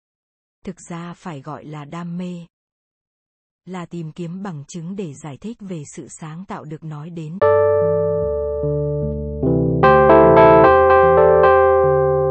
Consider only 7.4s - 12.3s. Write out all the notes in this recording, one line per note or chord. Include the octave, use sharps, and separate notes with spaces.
G2 A4 D5
E3
D2
D3
D2
C3 E3
D2 G4 C5
E4 A4
C3 E3
E4 A4
E2 G4 C5
G4 C5
E3
A4 D5
E2 G4 C5
D3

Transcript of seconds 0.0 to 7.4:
thực ra phải gọi là đam mê là tìm kiếm bằng chứng để giải thích về sự sáng tạo được nói đến